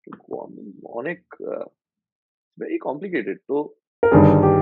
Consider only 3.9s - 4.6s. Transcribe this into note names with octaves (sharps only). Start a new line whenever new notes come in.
A#4
G1 G2 D#3 G3 G#4
G4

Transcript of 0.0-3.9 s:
অনেক ভেরি কমপ্লিকেটেড তো